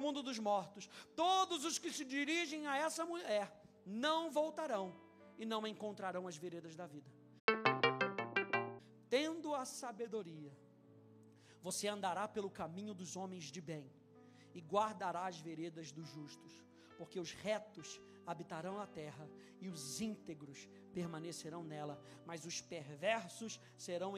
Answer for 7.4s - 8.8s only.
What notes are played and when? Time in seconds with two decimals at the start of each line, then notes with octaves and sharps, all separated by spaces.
7.48 A3 A4
7.65 C3 A4
7.83 C3 A#4
8.01 G3 C5
8.18 A#2 A4
8.36 G3 G4
8.53 A#2 G4